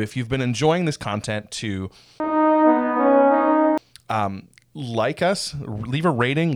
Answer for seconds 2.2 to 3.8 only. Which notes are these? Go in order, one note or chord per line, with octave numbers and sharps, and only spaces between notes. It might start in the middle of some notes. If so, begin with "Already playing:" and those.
Already playing: D#4
B3
C#4
D#4